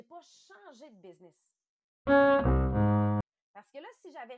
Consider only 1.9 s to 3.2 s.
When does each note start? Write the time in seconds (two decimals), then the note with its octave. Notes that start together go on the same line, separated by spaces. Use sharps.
2.08 C#4
2.42 C2
2.73 G#2